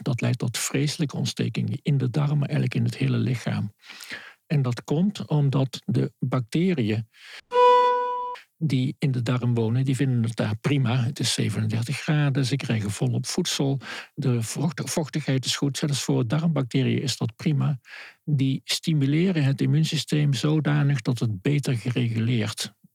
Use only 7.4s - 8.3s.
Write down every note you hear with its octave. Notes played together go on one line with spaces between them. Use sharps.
B4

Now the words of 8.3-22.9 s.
die in de darm wonen, die vinden het daar prima. Het is 37 graden, ze krijgen volop voedsel, de vochtigheid is goed. Zelfs voor darmbacteriën is dat prima. Die stimuleren het immuunsysteem zodanig dat het beter gereguleerd